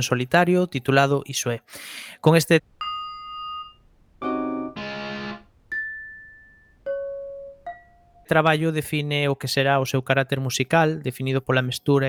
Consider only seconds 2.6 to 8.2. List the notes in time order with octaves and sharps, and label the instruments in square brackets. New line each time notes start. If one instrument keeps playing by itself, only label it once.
[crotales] D#6
[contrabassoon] C3 [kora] C#4 F#4 D#5 [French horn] D#4 [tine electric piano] D6
[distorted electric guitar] G#3 F4
[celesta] A6
C#5
F5